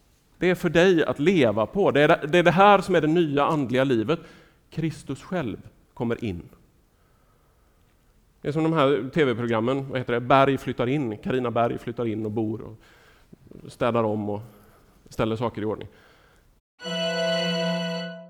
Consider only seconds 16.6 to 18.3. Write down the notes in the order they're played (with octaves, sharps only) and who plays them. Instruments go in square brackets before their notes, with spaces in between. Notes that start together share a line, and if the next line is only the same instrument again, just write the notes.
[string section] F3 B4 E5 F#6